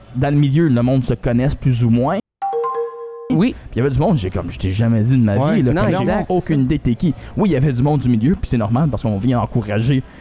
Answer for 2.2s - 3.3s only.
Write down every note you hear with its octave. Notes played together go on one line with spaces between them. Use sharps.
G5
A#4
C6
A#4